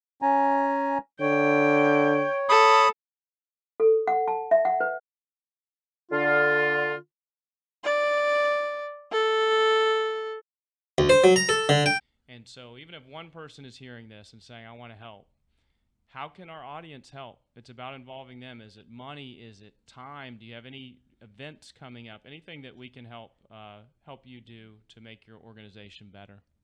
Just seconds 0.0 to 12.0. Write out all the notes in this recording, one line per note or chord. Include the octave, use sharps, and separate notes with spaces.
C#4 G#5 A#5
D3 C#5 G5
A4 B5 D#6
A4
F#5
A5
E5
F#5
B4
D3 F4
D5
A4
D2
C5
F#3
A#5
A4
D3
G5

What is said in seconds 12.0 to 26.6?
And so, even if one person is hearing this and saying, I want to help, how can our audience help? It's about involving them. Is it money? Is it time? Do you have any events coming up? Anything that we can help uh, help you do to make your organization better?